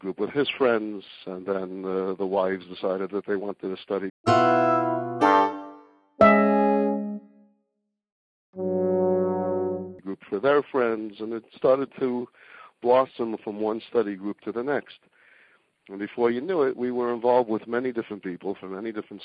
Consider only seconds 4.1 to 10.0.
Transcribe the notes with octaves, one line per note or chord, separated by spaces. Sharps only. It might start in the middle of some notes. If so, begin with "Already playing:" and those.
B2 E4 F4 E5 F#5
G2 D4 G4 A4
G#3 C#4 G#4 D#5 E5
G2 F#3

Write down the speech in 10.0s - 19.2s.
group for their friends, and it started to blossom from one study group to the next. And before you knew it, we were involved with many different people from many different